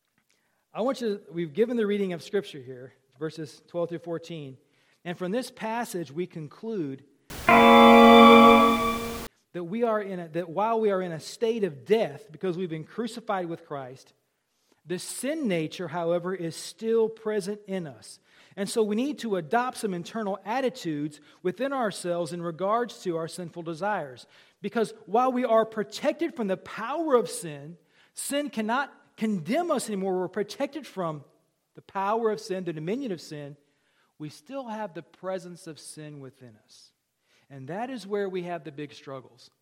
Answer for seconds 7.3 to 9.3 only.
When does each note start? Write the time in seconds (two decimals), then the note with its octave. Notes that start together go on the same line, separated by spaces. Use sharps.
7.49 A#3 C#4 E4 F4 D6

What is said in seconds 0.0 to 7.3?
I want you, to, we've given the reading of Scripture here, verses 12 through 14. And from this passage, we conclude